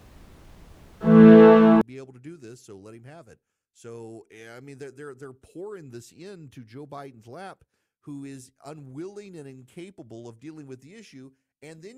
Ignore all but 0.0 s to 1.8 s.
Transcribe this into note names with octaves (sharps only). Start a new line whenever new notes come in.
E3 A3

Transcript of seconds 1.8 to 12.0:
be able to do this, so let him have it. So I mean, they're they're they're pouring this into Joe Biden's lap, who is unwilling and incapable of dealing with the issue. And then